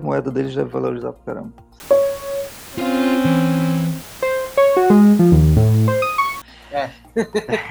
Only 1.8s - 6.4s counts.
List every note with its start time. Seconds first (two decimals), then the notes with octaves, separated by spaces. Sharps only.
1.91 C#5
2.78 C4 C#4 F4 F5
3.25 E3
4.22 C5
4.57 C#5
4.77 F#4
4.90 G#3
5.19 F3
5.32 D#2
5.57 A2
5.88 C5
6.02 D#6
6.18 C#6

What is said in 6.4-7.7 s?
É.